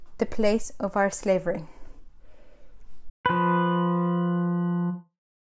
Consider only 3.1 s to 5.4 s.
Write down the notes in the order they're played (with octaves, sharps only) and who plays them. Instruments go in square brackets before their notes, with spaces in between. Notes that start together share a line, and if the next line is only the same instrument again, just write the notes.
[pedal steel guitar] F3 B4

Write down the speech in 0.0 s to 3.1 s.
the place of our slavery.